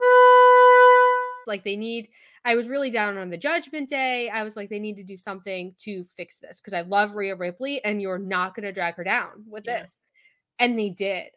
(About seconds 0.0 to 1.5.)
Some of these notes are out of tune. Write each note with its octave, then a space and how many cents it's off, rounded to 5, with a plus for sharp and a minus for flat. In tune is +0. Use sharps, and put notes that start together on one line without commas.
B4 +15